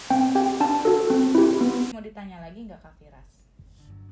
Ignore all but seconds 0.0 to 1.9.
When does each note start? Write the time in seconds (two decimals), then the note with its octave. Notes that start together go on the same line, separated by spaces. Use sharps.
0.10 C4 G5
0.35 G4 G5
0.60 D4 A5
0.85 F#4 A4
1.10 C4
1.35 E4 G4
1.61 B3